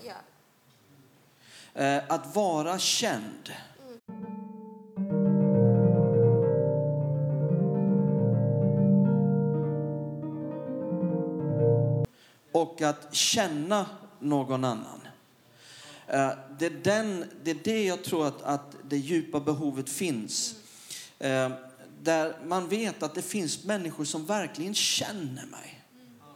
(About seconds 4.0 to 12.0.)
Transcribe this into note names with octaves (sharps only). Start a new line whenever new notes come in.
A3
A3
G3
D#3
D3
C3
A#2
D3
D#3
F3
D#3
C3
A#2
C3
D#3
D3
C3
D3
C3
D#3
F3
G3
A3
D#3
D3
C3
A#2
D3
G3
A3
A#3
D#4
D4
D#4
D4
C4
D#4
C4
A3
F3
F3
D#3
D3
A#2
A#2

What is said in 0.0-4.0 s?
Eh, Eh, att vara känd